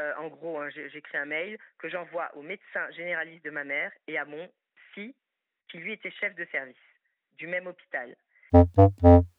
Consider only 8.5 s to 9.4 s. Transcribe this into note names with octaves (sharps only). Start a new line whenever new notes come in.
F2
G2
F2